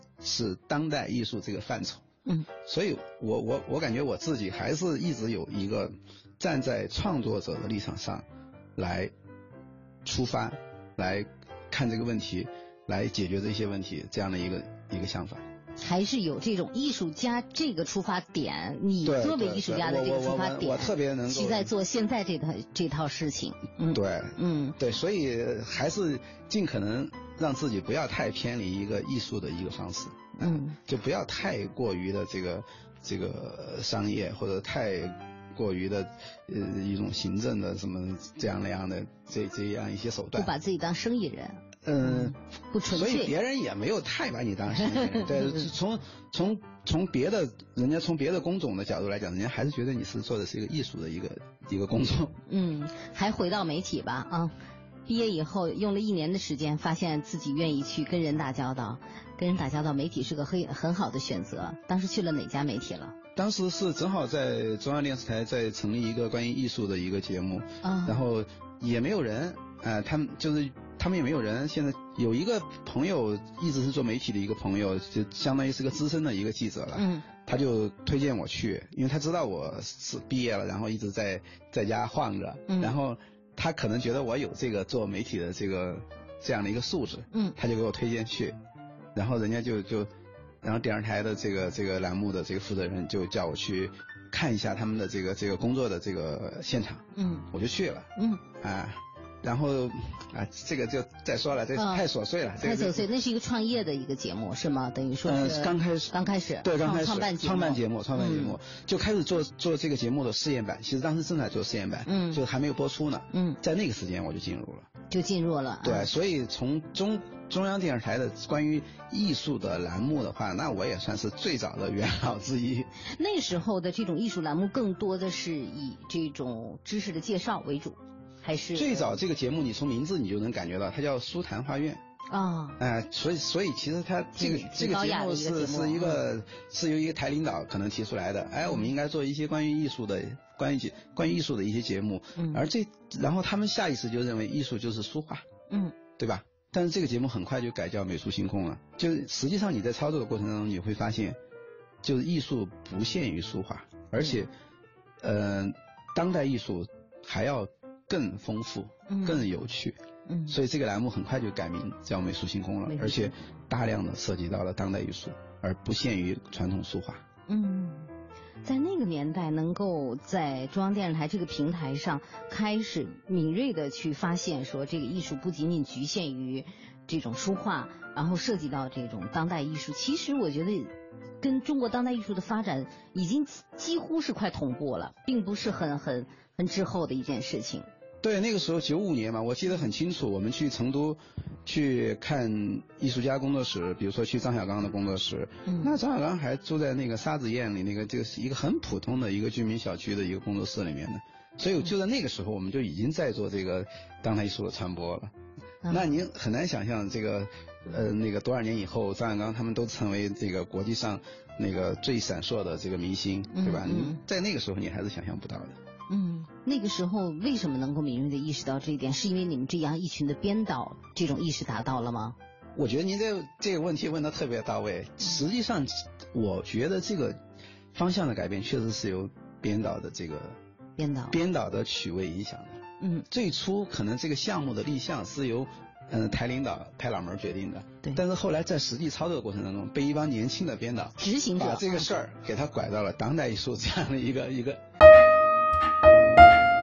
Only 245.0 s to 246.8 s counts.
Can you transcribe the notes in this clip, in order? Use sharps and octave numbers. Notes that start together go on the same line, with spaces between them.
D#5
D#5
F5